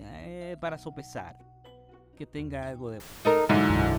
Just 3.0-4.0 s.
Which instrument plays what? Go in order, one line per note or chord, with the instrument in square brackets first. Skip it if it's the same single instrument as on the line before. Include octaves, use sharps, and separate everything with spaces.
[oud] D#4 A4 A#4
[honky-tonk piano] G#2 [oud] D3 E3 F#3
[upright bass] B1 F#2